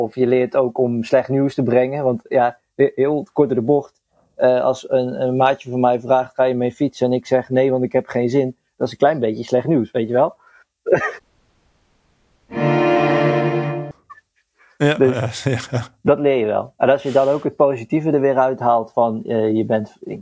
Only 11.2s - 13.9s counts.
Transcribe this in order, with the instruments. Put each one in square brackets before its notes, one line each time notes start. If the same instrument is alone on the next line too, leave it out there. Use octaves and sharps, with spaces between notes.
[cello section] D3 D#3 A#3 F4